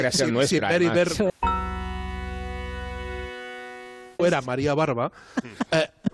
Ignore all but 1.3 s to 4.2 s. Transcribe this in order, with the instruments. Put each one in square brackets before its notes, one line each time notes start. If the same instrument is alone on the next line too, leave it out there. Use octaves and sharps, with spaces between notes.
[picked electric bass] F1 C2 F#3 [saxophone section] B3 F#4 [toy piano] A#5 E6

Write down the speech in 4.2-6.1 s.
fuera María Barba eh,